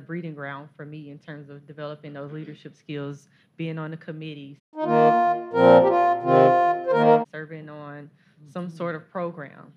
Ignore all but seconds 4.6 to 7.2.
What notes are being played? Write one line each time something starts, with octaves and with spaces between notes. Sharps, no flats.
D#4
D#3 A#3 F4
A#2 F3 C4 A#4
G4
F4
C3 D#3 C4 F4
C5
D#3 A#3 A#4
A#4